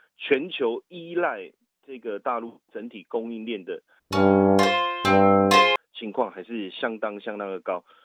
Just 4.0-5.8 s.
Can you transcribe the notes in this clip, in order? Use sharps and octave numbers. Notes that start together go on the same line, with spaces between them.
G2 C#4
F4 C5
G2 C4
F4 G#4 C5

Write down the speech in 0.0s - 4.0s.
全球依赖这个大陆整体供应链的